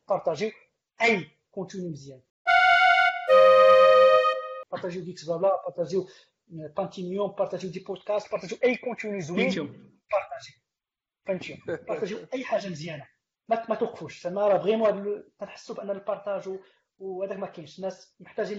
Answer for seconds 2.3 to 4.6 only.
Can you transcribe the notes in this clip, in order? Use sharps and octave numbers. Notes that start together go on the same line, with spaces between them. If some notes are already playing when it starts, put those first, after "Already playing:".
F5 F#5
C5 D#5